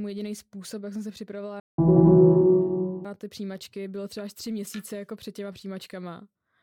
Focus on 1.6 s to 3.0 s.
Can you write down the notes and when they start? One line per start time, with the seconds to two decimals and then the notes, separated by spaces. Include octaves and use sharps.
1.78 E3
1.88 F#3
1.96 E3
2.07 F#3
2.35 F#3